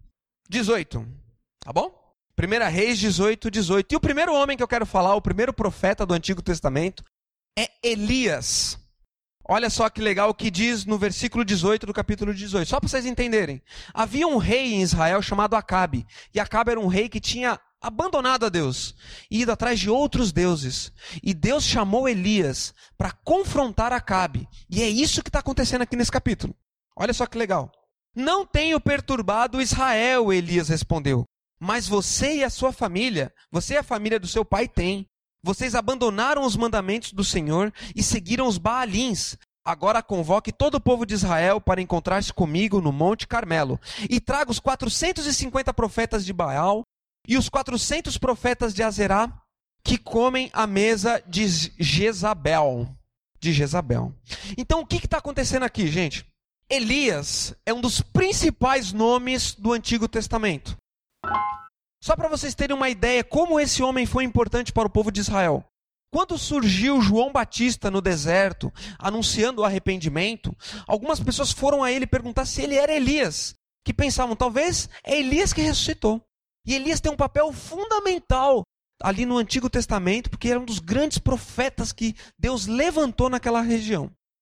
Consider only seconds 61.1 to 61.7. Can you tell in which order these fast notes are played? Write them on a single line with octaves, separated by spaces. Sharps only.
E6 F#6 G#5 C6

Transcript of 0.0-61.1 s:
18. Tá bom? 1 Reis 18, 18. E o primeiro homem que eu quero falar, o primeiro profeta do Antigo Testamento, é Elias. Olha só que legal o que diz no versículo 18 do capítulo 18. Só para vocês entenderem. Havia um rei em Israel chamado Acabe. E Acabe era um rei que tinha abandonado a Deus e ido atrás de outros deuses. E Deus chamou Elias para confrontar Acabe. E é isso que está acontecendo aqui nesse capítulo. Olha só que legal. Não tenho perturbado Israel, Elias respondeu. Mas você e a sua família, você e a família do seu pai têm. Vocês abandonaram os mandamentos do Senhor e seguiram os Baalins. Agora convoque todo o povo de Israel para encontrar-se comigo no Monte Carmelo. E traga os 450 profetas de Baal e os 400 profetas de Azerá que comem a mesa de Jezabel. De Jezabel. Então o que está acontecendo aqui, gente? Elias é um dos principais nomes do Antigo Testamento.